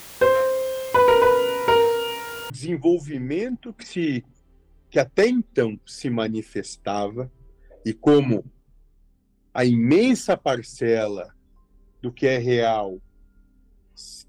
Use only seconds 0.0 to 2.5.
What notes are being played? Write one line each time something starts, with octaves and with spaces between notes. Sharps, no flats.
C5
B4
A#4
B4
A#4